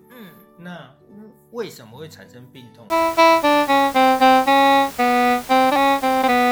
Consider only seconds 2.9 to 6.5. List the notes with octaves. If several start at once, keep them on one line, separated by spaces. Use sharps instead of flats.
E4
E4
D4
C#4
C4
C4
C#4
B3
C4
D4
C#4
C4
C4
B3